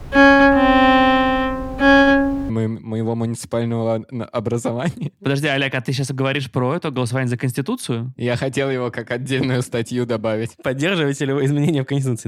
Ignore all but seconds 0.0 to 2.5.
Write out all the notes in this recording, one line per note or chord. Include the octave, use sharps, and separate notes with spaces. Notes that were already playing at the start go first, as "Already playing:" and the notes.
C#4
C4
C#4